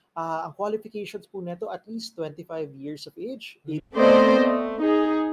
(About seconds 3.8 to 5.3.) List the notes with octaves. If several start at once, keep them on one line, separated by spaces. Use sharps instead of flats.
A3 B3 C4 C5 D5 D#5
A3
D#4 G#4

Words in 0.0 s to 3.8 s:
Ah, ang qualifications po nito, at least 25 years of age, Mhm.